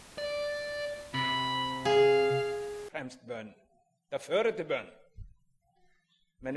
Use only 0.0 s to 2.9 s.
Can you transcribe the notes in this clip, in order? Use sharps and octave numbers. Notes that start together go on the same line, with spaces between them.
D5
C3 B5
G#4 F5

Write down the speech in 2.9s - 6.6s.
fremst bønn. Det fører til bønn. Men